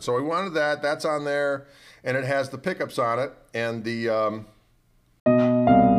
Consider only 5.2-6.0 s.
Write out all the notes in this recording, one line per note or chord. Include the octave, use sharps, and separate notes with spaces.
B2 D#5
C2 F5